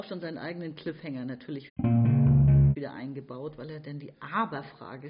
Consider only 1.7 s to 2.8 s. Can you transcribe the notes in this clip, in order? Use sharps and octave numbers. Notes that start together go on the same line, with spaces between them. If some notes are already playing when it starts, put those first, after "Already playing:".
C4
A#2 A#3
C#3 A#3
C#2
C#3 G#3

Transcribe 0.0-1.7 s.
schon seinen eigenen Cliffhanger natürlich